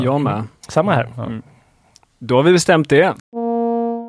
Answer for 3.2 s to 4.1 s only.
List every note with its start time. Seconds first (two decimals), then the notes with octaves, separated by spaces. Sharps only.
3.35 A#3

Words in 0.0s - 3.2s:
Jag med. Samma här. Ja. Då har vi bestämt det.